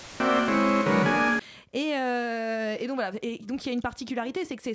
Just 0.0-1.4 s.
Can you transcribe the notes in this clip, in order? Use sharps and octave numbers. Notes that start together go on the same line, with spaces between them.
A#3 C4 F#4 D5 E5 G5
G#3 C4 E4 C#5
D3 F#3 G#3 A#4 B4 C#5
A#3 D4 G#4 G#5